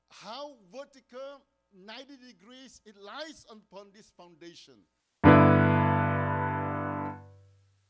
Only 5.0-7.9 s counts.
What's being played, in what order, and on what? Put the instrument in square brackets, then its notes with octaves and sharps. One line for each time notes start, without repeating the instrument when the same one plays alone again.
[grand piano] G2 D3 B3 E4